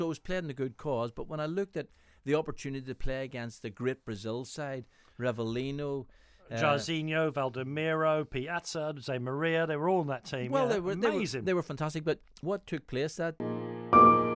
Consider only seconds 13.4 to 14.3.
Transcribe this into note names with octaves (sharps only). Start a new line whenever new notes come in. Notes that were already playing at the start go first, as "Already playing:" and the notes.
Already playing: A#2 F3 A#3 D#4 G#4
A#2 F3 A#3 D#4 G#4 D6